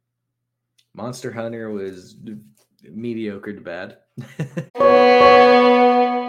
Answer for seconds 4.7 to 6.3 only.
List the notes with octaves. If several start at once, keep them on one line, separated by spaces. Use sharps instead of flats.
B3 C#5
C#5